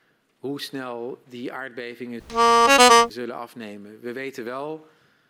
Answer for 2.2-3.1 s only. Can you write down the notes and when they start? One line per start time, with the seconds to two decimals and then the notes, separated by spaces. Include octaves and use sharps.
2.32 A#3
2.68 C#4
2.78 B3
2.89 A#3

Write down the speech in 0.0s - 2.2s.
hoe snel die aardbevingen